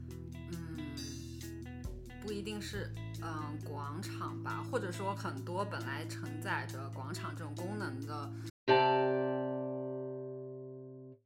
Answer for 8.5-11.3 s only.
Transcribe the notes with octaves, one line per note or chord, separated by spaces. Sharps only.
C3 G4 D5 A5